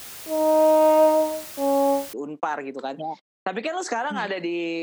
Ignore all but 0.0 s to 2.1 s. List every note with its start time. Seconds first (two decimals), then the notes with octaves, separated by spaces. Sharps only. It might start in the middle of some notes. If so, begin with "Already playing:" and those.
0.28 D#4
1.58 C#4